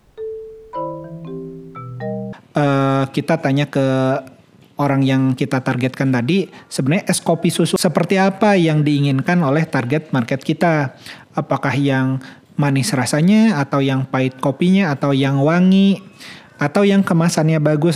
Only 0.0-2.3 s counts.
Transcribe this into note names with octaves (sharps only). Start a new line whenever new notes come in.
A4
D#3 E4 C5 D5 B5
E3
C4 G4
B2 E6
G3 A#4 D#5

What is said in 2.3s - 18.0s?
uh, kita tanya ke orang yang kita targetkan tadi sebenarnya es kopi susu seperti apa yang diinginkan oleh target market kita. Apakah yang manis rasanya atau yang pahit kopinya atau yang wangi atau yang kemasannya bagus.